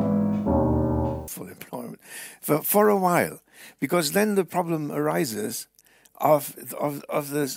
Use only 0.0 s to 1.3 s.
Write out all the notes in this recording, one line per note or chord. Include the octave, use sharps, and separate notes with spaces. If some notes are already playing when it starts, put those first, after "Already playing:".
Already playing: G#1 G#2 E3 B3 E4
E1 D#2 D#3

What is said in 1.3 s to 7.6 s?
full employment for for a while, because then the problem arises of, of, of the